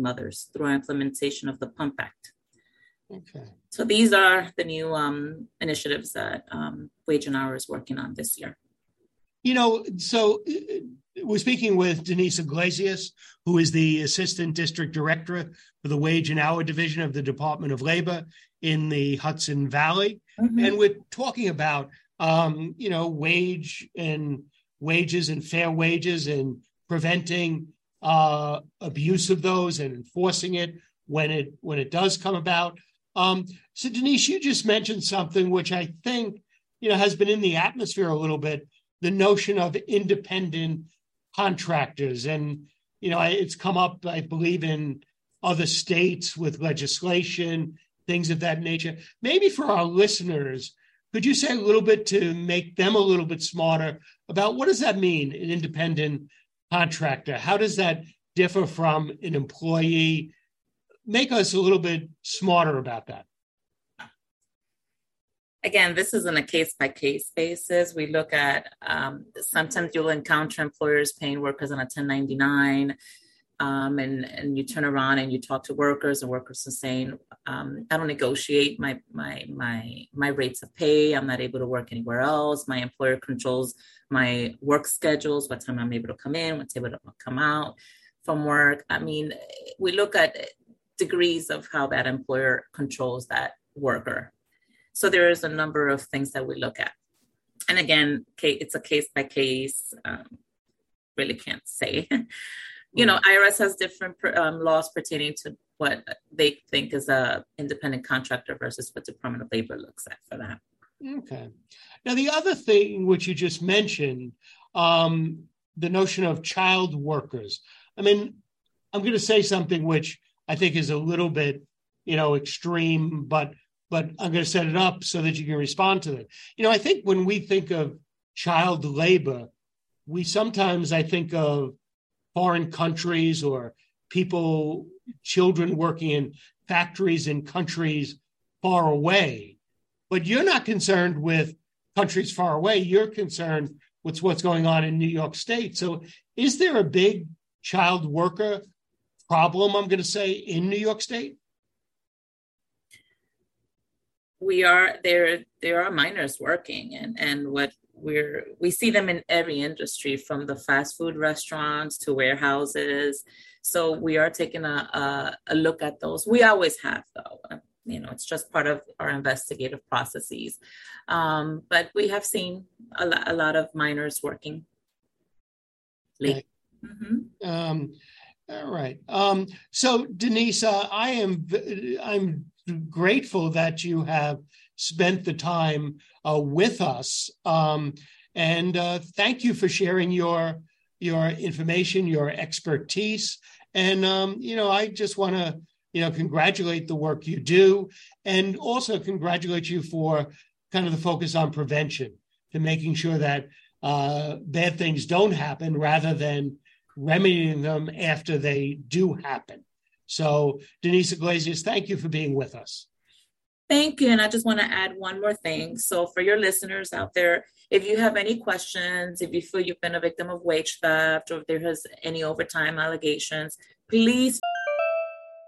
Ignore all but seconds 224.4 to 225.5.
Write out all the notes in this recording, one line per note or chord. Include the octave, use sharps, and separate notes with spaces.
F5
G6
D5
E5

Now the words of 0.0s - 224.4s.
mothers through our implementation of the PUMP Act. Okay. So these are the new um, initiatives that um, Wage and Hour is working on this year. You know, so uh, we're speaking with Denise Iglesias, who is the Assistant District Director for the Wage and Hour Division of the Department of Labor in the Hudson Valley. Mm-hmm. And we're talking about, um, you know, wage and wages and fair wages and preventing uh, abuse of those and enforcing it when it when it does come about. Um, so Denise, you just mentioned something which I think you know has been in the atmosphere a little bit: the notion of independent contractors, and you know it's come up, I believe, in other states with legislation, things of that nature. Maybe for our listeners, could you say a little bit to make them a little bit smarter about what does that mean, an independent contractor? How does that differ from an employee? Make us a little bit smarter about that. Again, this isn't a case by case basis. We look at um, sometimes you'll encounter employers paying workers on a 1099. Um, and and you turn around and you talk to workers, and workers are saying, um, "I don't negotiate my my my my rates of pay. I'm not able to work anywhere else. My employer controls my work schedules, what time I'm able to come in, what's able to come out from work. I mean, we look at degrees of how that employer controls that worker. So there is a number of things that we look at. And again, it's a case by case. Um, really can't say. you know, IRS has different um, laws pertaining to what they think is a independent contractor versus what Department of Labor looks at for that. Okay. Now, the other thing which you just mentioned, um, the notion of child workers. I mean, I'm going to say something which I think is a little bit, you know, extreme, but but I'm going to set it up so that you can respond to it. You know, I think when we think of child labor, we sometimes I think of foreign countries or people, children working in factories in countries far away. But you're not concerned with countries far away. You're concerned with what's going on in New York State. So, is there a big child worker problem, I'm going to say, in New York State? We are there. There are minors working, and and what we're we see them in every industry, from the fast food restaurants to warehouses. So we are taking a, a, a look at those. We always have, though you know it's just part of our investigative processes um, but we have seen a, lo- a lot of minors working late mm-hmm. um, all right um, so denise uh, i am i'm grateful that you have spent the time uh, with us um, and uh, thank you for sharing your your information your expertise and um, you know i just want to you know, congratulate the work you do and also congratulate you for kind of the focus on prevention to making sure that uh, bad things don't happen rather than remedying them after they do happen. So, Denise Iglesias, thank you for being with us. Thank you. And I just want to add one more thing. So, for your listeners out there, if you have any questions, if you feel you've been a victim of wage theft, or if there has any overtime allegations, please